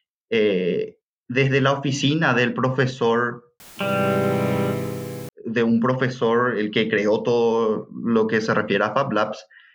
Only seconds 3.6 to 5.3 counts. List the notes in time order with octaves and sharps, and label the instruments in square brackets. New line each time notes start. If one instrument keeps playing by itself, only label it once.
[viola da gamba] G#2 C3 E3 [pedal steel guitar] G3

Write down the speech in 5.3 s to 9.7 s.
de un profesor, el que creó todo lo que se refiere a Fab Labs,